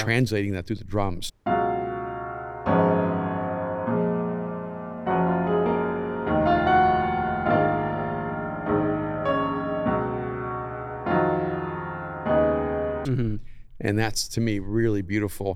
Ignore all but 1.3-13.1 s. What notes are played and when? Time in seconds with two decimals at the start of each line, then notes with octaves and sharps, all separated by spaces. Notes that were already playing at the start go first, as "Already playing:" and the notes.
1.46 C#2 B2 F#3 F4 F5
2.66 G#1 F#2 F3 G#3 B3 C#4 C#5
3.87 A#2 F3 G#3
5.06 F#1 F#2 F3 F#4
5.27 F4
5.46 G#3 G#4
5.66 A#3 A#4
6.26 F1 D#2 D#3
6.46 F4 F5
6.57 F5
6.66 F#4 F#5
7.46 A#1 G#2 D#3 A#3 F4 F5
8.66 A#1 G#2 D#3 D#4 D#5
9.25 C#4 C#5
9.86 C#2 B2 F#3
11.06 F2 D#3 F#3 F4
12.25 D#2 C#3 G#3 B3 D#4 G#4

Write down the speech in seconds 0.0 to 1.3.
translating that through the drums.